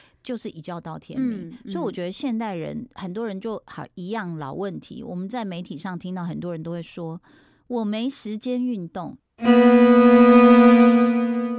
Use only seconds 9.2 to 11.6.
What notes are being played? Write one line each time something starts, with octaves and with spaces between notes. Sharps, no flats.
A#3 B3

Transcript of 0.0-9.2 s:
就是一觉到天明。嗯所以我觉得现代人很多人就好一样老问题，我们在媒体上听到很多人都会说我没时间运动。